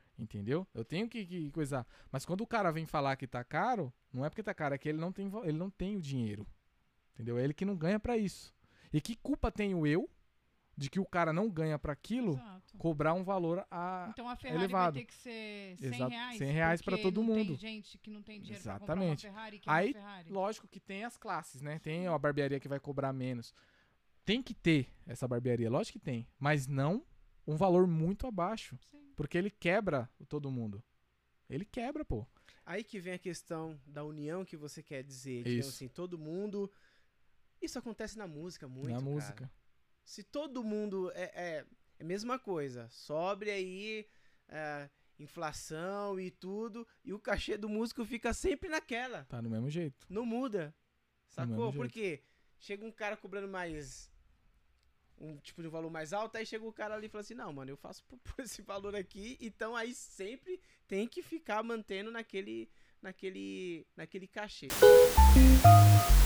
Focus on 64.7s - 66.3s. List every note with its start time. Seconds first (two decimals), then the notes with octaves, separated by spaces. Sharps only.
64.82 G#4 B4 F#6
65.17 C2 A5
65.36 A#1 C4
65.64 G#2 F5 D#6
66.09 F#1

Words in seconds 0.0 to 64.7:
Entendeu? Eu tenho que, que coisar. Mas quando o cara vem falar que tá caro, não é porque tá caro, é que ele não tem, ele não tem o dinheiro. Entendeu? É ele que não ganha pra isso. E que culpa tenho eu de que o cara não ganha pra aquilo Exato. cobrar um valor a. Então a Ferrari elevado. vai ter que ser 100 Exato, reais. 100 reais pra porque todo não mundo. Tem gente que não tem dinheiro Exatamente. pra comprar uma Ferrari, que Aí, é uma Ferrari. Lógico que tem as classes, né? Tem a barbearia que vai cobrar menos. Tem que ter essa barbearia, lógico que tem. Mas não um valor muito abaixo. Sim. Porque ele quebra todo mundo. Ele quebra, pô. Aí que vem a questão da união que você quer dizer. Isso. assim, todo mundo. Isso acontece na música muito. na cara. Se todo mundo é, é, é a mesma coisa, sobre aí é, inflação e tudo, e o cachê do músico fica sempre naquela. Tá no mesmo jeito. Não muda. Sacou? Porque chega um cara cobrando mais. Um tipo de valor mais alto, aí chega o cara ali e fala assim: Não, mano, eu faço por, por esse valor aqui, então aí sempre tem que ficar mantendo naquele. Naquele. naquele cachê.